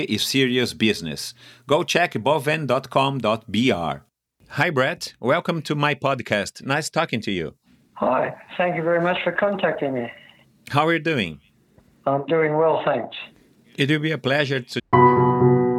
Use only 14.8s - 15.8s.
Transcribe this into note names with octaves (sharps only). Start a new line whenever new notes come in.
B2 B5
B2
B2